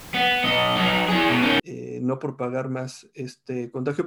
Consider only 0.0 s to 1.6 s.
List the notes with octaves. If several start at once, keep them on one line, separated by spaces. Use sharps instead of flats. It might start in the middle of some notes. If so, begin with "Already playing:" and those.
B3
B1 D#5
F#3 D#4
E3 G#4
B2
D#3 C#4